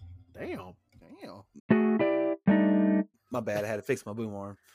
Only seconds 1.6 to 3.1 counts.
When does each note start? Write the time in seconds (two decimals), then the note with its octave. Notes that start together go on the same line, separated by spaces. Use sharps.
1.70 A3 F#4 G#4
1.99 E4 G4 D5
2.47 G3 A3 D4 D#4